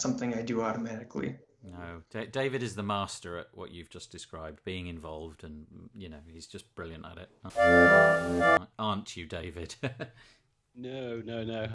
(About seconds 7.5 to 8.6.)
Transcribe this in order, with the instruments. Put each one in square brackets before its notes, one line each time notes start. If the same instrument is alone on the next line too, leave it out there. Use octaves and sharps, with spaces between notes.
[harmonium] F2 D5 F5
E3 G3
F2
E3 D5 F5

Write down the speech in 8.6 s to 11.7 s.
Aren't you david? No no no.